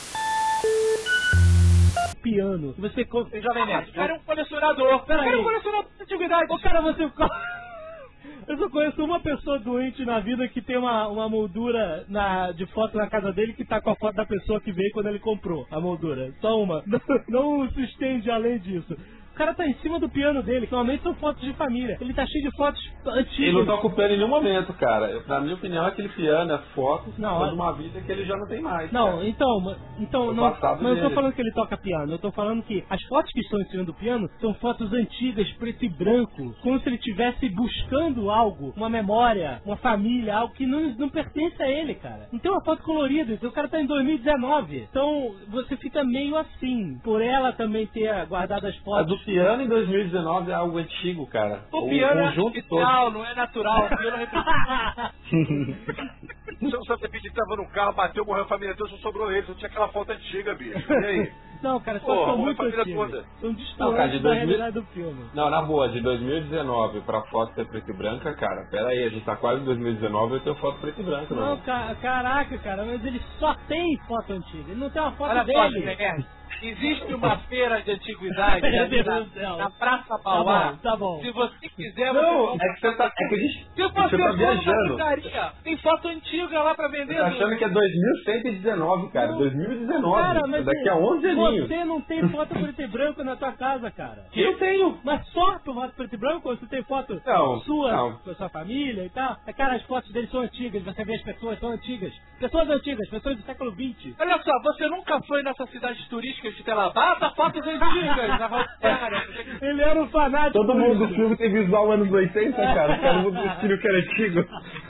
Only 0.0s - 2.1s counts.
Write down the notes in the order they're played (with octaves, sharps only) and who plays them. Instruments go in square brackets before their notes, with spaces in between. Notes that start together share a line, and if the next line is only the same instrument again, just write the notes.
[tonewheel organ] A5
A4
F#6
F2
F5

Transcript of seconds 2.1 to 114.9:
piano. Você co- Jovem Nerd, o cara é um colecionador. O Pera cara é aí. um colecionador de antiguidade. Ô, cara, você. Eu só conheço uma pessoa doente na vida que tem uma, uma moldura na, de foto na casa dele que tá com a foto da pessoa que veio quando ele comprou a moldura. Só uma. Não, não se estende além disso. O cara tá em cima do piano dele, que normalmente são fotos de família. Ele tá cheio de fotos antigas. Ele não toca o piano em nenhum momento, cara. Na minha opinião, aquele piano, as fotos, Não, é- de uma vida que ele já não tem mais. Não, cara. então, então não, passado não eu tô dele. falando que ele toca piano, eu tô falando que as fotos que estão em cima do piano são fotos antigas, preto e branco, como se ele estivesse buscando algo, uma memória, uma família, algo que não, não pertence a ele, cara. Não tem uma foto colorida, então o cara tá em 2019. Então você fica meio assim, por ela também ter guardado as A fotos. do piano em 2019 é algo antigo, cara. O piano é conjunto artificial, não é natural. O piano é O seu Santa Pete tava no carro, bateu, morreu a família toda, só sobrou ele, só tinha aquela foto antiga, bicho. E aí? Não, cara, as Pô, são muito toda. São Não, distantes da 2000 realidade do filme. Não, na boa, de 2019 pra foto ser preto e branca, cara, pera aí, a gente tá quase em 2019 e eu tenho foto preto e branco, Não, não. ca- caraca, cara, mas ele só tem foto antiga. Ele não tem uma foto Olha só, dele. Jovem Nerd. Existe uma feira de antiguidade na, na Praça Tá Mauá. bom, tá bom. Se você quiser, Não, você é que você tá. É que gente. Se você tá viajando. tem foto antiga lá pra vender. Você tá achando que é 2119, cara. 2019. Cara, mas daqui a 11 você não tem foto preto e branco na tua casa, cara. Eu tenho. Mas só por foto preto e branco você tem foto Não, sua, não. com a sua família e tal? É, cara, as fotos deles são antigas, você vê as pessoas são antigas. Pessoas antigas, pessoas do século XX. Olha só, você nunca foi nessas cidades turísticas de Tel Aviv? fotos antigas na rodoviária. Ele era um fanático. Todo mundo do filme tem visual anos 80, cara. Todo mundo do filme que era antigo.